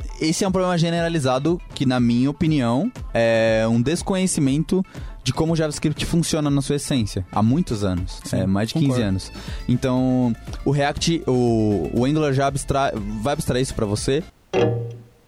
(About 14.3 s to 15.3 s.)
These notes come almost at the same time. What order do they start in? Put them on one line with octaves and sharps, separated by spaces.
F#3 G2 A#2 D#3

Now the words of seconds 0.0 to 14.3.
esse é um problema generalizado que, na minha opinião, é um desconhecimento de como o JavaScript funciona na sua essência. Há muitos anos. Sim, é, mais de 15 concordo. anos. Então, o React, o, o Angular já abstrai, vai abstrair isso pra você.